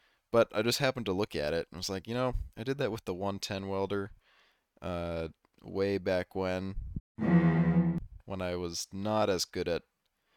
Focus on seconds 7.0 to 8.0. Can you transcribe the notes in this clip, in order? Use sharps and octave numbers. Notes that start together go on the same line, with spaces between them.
E2 F3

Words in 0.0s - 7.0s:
But I just happened to look at it and was like, you know, I did that with the 110 welder uh, way back when,